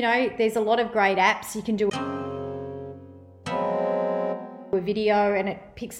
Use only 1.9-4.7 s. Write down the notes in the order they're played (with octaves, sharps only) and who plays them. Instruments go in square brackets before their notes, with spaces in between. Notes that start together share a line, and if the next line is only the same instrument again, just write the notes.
[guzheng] F#2 C4 D#5 [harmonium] C#3
[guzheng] F3 B3 E5 [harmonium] F#3 G#3 C4